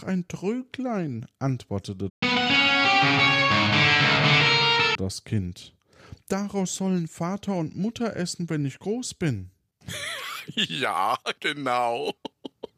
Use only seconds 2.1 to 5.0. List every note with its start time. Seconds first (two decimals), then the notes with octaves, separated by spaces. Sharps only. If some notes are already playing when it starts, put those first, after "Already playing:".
2.23 B3
2.37 F#5
2.50 C#4
2.85 G4
3.02 C#3
3.20 C#5
3.51 G#2
3.73 D3
4.00 C#2
4.25 D3
4.41 A#4
4.80 A4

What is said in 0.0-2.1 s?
ein Tröglein, antwortete